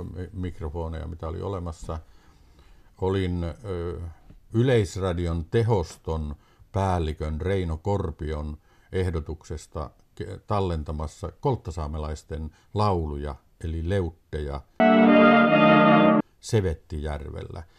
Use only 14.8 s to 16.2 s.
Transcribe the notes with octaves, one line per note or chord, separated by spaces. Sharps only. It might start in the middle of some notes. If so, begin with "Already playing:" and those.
Already playing: D3 G3 A#3 D4 E5 F#5
D#5 F5
D#3 F#3 A3 D4 D#5 F5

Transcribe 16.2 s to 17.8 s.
Sevettijärvellä